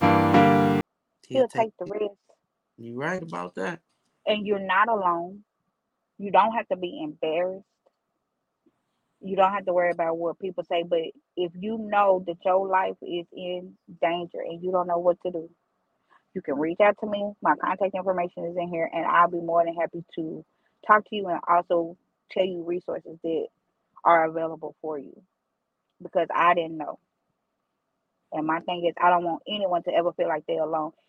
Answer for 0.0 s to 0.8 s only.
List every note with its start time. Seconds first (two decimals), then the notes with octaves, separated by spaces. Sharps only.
0.01 G2 E3 A#3 D4
0.34 D3 G3 A#3